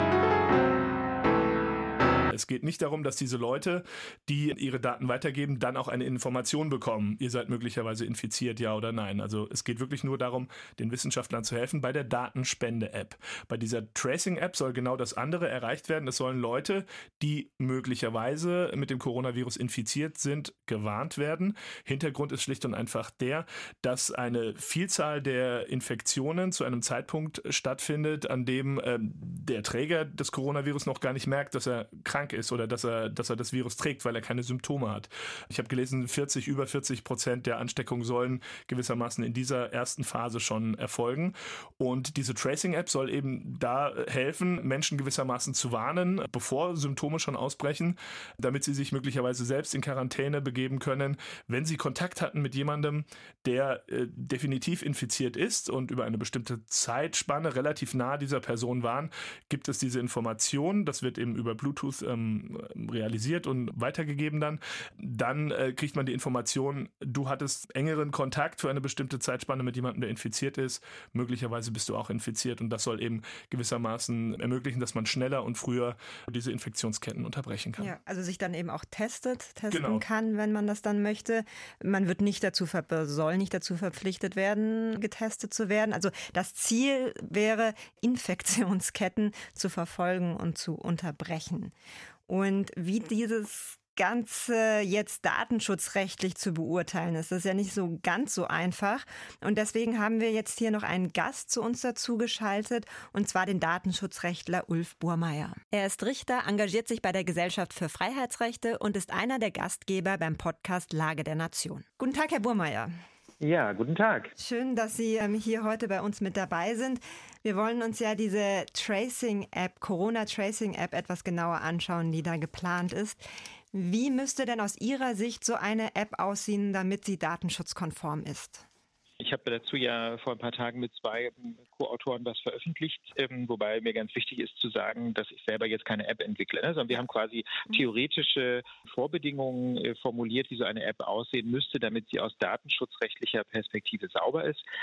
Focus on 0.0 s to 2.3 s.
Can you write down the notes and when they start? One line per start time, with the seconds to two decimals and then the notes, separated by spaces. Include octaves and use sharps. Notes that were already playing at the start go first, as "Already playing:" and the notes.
Already playing: F#2 C#3 G#3 D#4 E4
0.12 F#4
0.23 A4
0.31 G#4
0.49 C#2 C3 F#3 C4 F#4
1.24 C#2 C3 E3 A3
1.99 E1 E2 C3 F#3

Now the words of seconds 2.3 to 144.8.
Es geht nicht darum, dass diese Leute, die ihre Daten weitergeben, dann auch eine Information bekommen. Ihr seid möglicherweise infiziert, ja oder nein. Also es geht wirklich nur darum, den Wissenschaftlern zu helfen bei der Datenspende-App. Bei dieser Tracing-App soll genau das andere erreicht werden. Es sollen Leute, die möglicherweise mit dem Coronavirus infiziert sind, gewarnt werden. Hintergrund ist schlicht und einfach der, dass eine Vielzahl der Infektionen zu einem Zeitpunkt stattfindet, an dem äh, der Träger des Coronavirus noch gar nicht merkt, dass er krank ist oder dass er, dass er das Virus trägt, weil er keine Symptome hat. Ich habe gelesen, 40, über 40 Prozent der Ansteckungen sollen gewissermaßen in dieser ersten Phase schon erfolgen. Und diese Tracing-App soll eben da helfen, Menschen gewissermaßen zu warnen, bevor Symptome schon ausbrechen, damit sie sich möglicherweise selbst in Quarantäne begeben können, wenn sie Kontakt hatten mit jemandem, der äh, definitiv infiziert ist und über eine bestimmte Zeitspanne relativ nah dieser Person waren, gibt es diese Information. Das wird eben über Bluetooth ähm, realisiert und weitergegeben dann. Dann äh, kriegt man die Information, du hattest engeren Kontakt für eine bestimmte Zeitspanne mit jemandem, der infiziert ist. Möglicherweise bist du auch infiziert und das soll eben gewissermaßen ermöglichen, dass man schneller und früher diese Infektionsketten unterbrechen kann. Ja, also sich dann eben auch testet, testen genau. kann, wenn man das dann möchte. Man wird nicht dazu soll nicht dazu verpflichtet werden, getestet zu werden. Also das Ziel wäre, Infektionsketten zu verfolgen und zu unterbrechen. Und wie dieses Ganze jetzt datenschutzrechtlich zu beurteilen ist. Das ist ja nicht so ganz so einfach. Und deswegen haben wir jetzt hier noch einen Gast zu uns dazu geschaltet, und zwar den Datenschutzrechtler Ulf Burmeier. Er ist Richter, engagiert sich bei der Gesellschaft für Freiheitsrechte und ist einer der Gastgeber beim Podcast Lage der Nation. Guten Tag, Herr Burmeier. Ja, guten Tag. Schön, dass Sie ähm, hier heute bei uns mit dabei sind. Wir wollen uns ja diese Tracing-App, Corona-Tracing-App etwas genauer anschauen, die da geplant ist. Wie müsste denn aus Ihrer Sicht so eine App aussehen, damit sie datenschutzkonform ist? Ich habe dazu ja vor ein paar Tagen mit zwei Co-Autoren was veröffentlicht, ähm, wobei mir ganz wichtig ist zu sagen, dass ich selber jetzt keine App entwickle, ne, sondern wir haben quasi mhm. theoretische Vorbedingungen äh, formuliert, wie so eine App aussehen müsste, damit sie aus datenschutzrechtlicher Perspektive sauber ist.